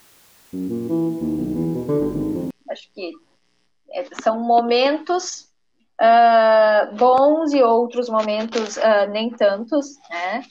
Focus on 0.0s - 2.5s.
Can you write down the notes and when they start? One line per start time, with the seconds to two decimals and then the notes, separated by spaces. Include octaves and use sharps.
0.53 F#2
0.69 A#2
0.89 E3
1.21 D#2
1.38 B1
1.54 E2
1.75 B2
1.88 D3
2.00 G1
2.15 G#1
2.34 F2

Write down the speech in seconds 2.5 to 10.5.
Acho que é, são momentos uh, bons e outros momentos uh, nem tantos, né?